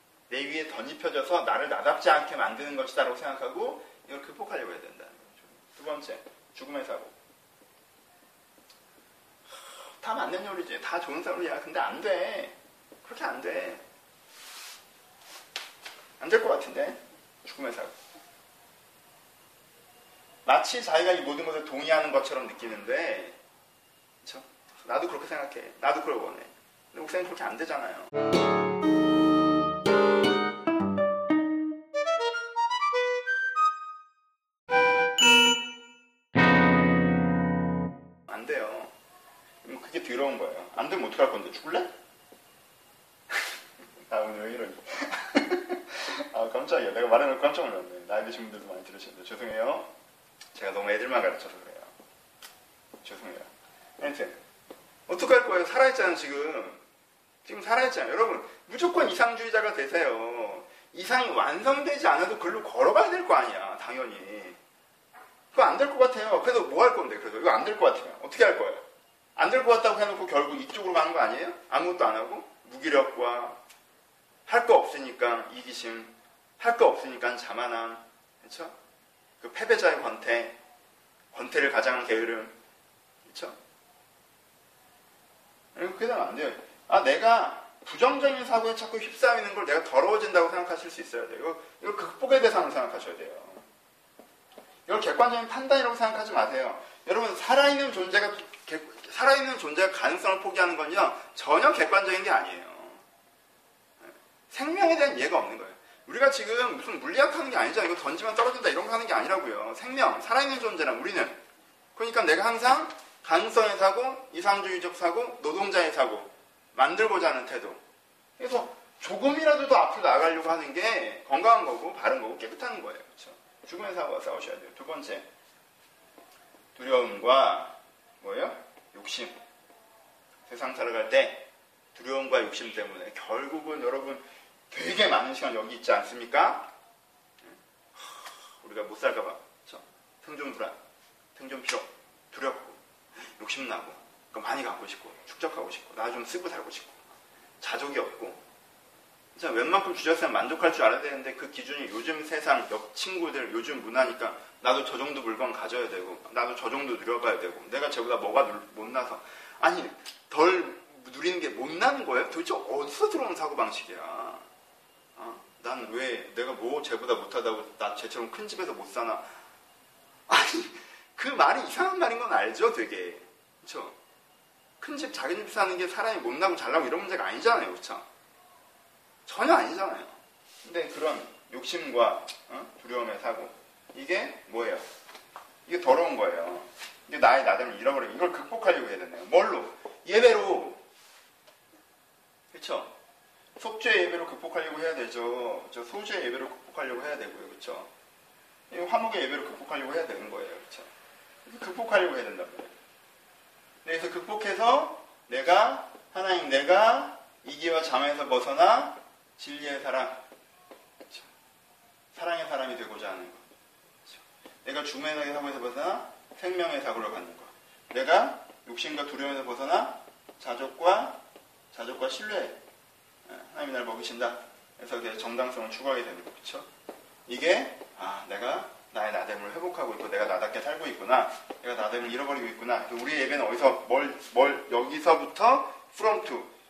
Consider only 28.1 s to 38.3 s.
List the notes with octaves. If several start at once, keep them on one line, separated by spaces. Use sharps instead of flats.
A2 D3
F#3 G#4 C#5
D#2 D#4 A4 D#5
G#3 D4 G4 A#4 C5
D#4 F#5
E4
G2
D5
D#4
D5
E5
A#4
F6
A#5
B5
D6
B4
G6
D#6
B4 G5
B3 A#4 E7 F#7
F2 C#3 B3 D#4 F#4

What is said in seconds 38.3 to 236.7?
안 돼요. 그게 더러운 거예요. 안 되면 어떡할 건데? 죽을래? 나 오늘 왜 이러니? 아, 깜짝이야. 내가 말해놓고 깜짝 놀랐네. 나이 드신 분들도 많이 들으시는데. 죄송해요. 제가 너무 애들만 가르쳐서 그래요. 죄송해요. 하여튼, 어떡할 거예요? 살아있잖아, 지금. 지금 살아있잖아요. 여러분, 무조건 이상주의자가 되세요. 이상이 완성되지 않아도 글로 걸어가야 될 거 아니야, 당연히. 그거 안 될 것 같아요. 그래서 뭐 할 건데, 그래서 이거 안 될 것 같으면. 어떻게 할 거예요? 안 될 것 같다고 해놓고 결국 이쪽으로 가는 거 아니에요? 아무것도 안 하고? 무기력과 할 거 없으니까 이기심, 할 거 없으니까 자만함, 그렇죠? 그 패배자의 권태, 권태를 가장한 게으름, 그렇죠? 그렇게 되면 안 돼요. 아, 내가 부정적인 사고에 자꾸 휩싸이는 걸 내가 더러워진다고 생각하실 수 있어야 돼요. 이거, 이거 극복의 대상으로 생각하셔야 돼요. 이걸 객관적인 판단이라고 생각하지 마세요. 여러분, 살아있는 존재가, 살아있는 존재가 가능성을 포기하는 건요, 전혀 객관적인 게 아니에요. 생명에 대한 이해가 없는 거예요. 우리가 지금 무슨 물리학 하는 게 아니죠. 이거 던지면 떨어진다 이런 거 하는 게 아니라고요. 생명, 살아있는 존재랑 우리는. 그러니까 내가 항상 가능성의 사고, 이상주의적 사고, 노동자의 사고, 만들고자 하는 태도. 그래서 조금이라도 더 앞으로 나가려고 하는 게 건강한 거고, 바른 거고, 깨끗한 거예요. 그렇죠? 죽음의 사고와 싸우셔야 돼요. 두 번째, 두려움과 뭐예요? 욕심. 세상 살아갈 때 두려움과 욕심 때문에 결국은 여러분 되게 많은 시간 여기 있지 않습니까? 우리가 못 살까봐. 생존 불안, 생존 피로, 두렵고, 욕심나고, 많이 갖고 싶고, 축적하고 싶고, 나 좀 쓰고 살고 싶고, 자족이 없고, 진짜 웬만큼 주셨으면 만족할 줄 알아야 되는데 그 기준이 요즘 세상, 옆 친구들, 요즘 문화니까 나도 저 정도 물건 가져야 되고, 나도 저 정도 누려봐야 되고, 내가 저보다 뭐가 못나서, 아니, 덜 누리는 게 못 나는 거예요? 도대체 어디서 들어오는 사고방식이야? 어? 난왜 내가 뭐 쟤보다 못하다고 나 쟤처럼 큰 집에서 못 사나? 아니 그 말이 이상한 말인 건 알죠, 되게. 그쵸? 큰 집, 작은 집 사는 게 사람이 못나고 잘나고 이런 문제가 아니잖아요, 그쵸? 전혀 아니잖아요. 근데 그런 욕심과 어? 두려움에 사고, 이게 뭐예요? 이게 더러운 거예요. 이게 나의 나됨을 잃어버리고, 이걸 극복하려고 해야 되나요? 뭘로? 예배로. 그쵸? 속죄 예배로 극복하려고 해야 되죠. 저 소죄 예배로 극복하려고 해야 되고요. 그쵸? 화목의 예배로 극복하려고 해야 되는 거예요. 그쵸? 극복하려고 해야 된단 말이에요. 그래서 극복해서 내가 하나님 내가 이기와 잠에서 벗어나 진리의 사랑 그렇죠? 사랑의 사람이 되고자 하는 것 그렇죠? 내가 죽음의 사고에서 벗어나 생명의 사고로 가는 것 내가 욕심과 두려움에서 벗어나 자족과 자족과 신뢰 예, 하나님이 날 먹이신다 그래서 정당성을 추구하게 되는 것 그렇죠? 이게 아 내가 나의 나됨을 회복하고 있고 내가 나답게 살고 있구나. 내가 나됨을 잃어버리고 있구나. 우리 예배는 어디서 뭘, 뭘 여기서부터 from to